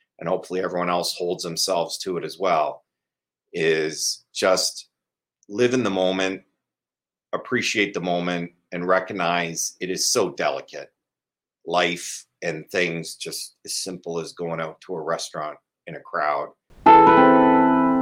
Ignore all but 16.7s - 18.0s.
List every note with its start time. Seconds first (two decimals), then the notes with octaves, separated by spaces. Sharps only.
16.86 E3 A4
17.07 B4
17.17 C4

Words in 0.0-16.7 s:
And hopefully, everyone else holds themselves to it as well. Is just live in the moment, appreciate the moment, and recognize it is so delicate. Life and things just as simple as going out to a restaurant in a crowd